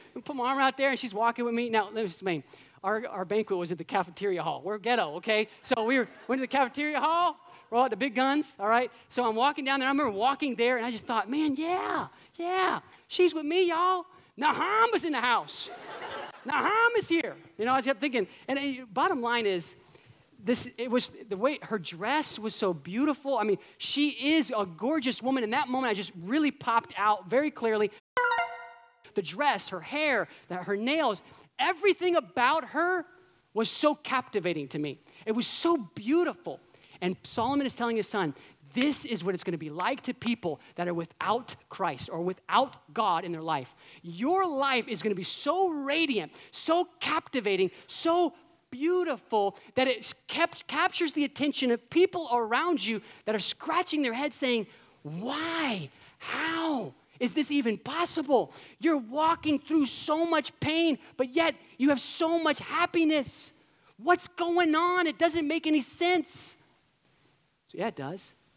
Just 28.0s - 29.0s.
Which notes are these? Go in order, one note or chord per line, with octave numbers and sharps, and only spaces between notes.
B4
F6
A#5
F5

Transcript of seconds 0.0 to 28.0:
I put my arm out there, and she's walking with me. Now, let me explain. Our, our banquet was at the cafeteria hall. We're ghetto, okay? So we were, went to the cafeteria hall. All at the big guns, all right? So I'm walking down there. I remember walking there, and I just thought, man, yeah, yeah. She's with me, y'all. Nahum is in the house. Nahum is here. You know, I kept thinking, and uh, bottom line is, this it was the way her dress was so beautiful. I mean, she is a gorgeous woman. In that moment, I just really popped out very clearly.